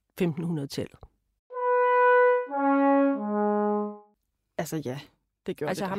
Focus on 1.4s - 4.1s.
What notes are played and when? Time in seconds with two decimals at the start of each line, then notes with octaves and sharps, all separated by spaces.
1.53 B4
2.50 C#4
3.16 G#3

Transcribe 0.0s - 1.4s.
1500-tallet?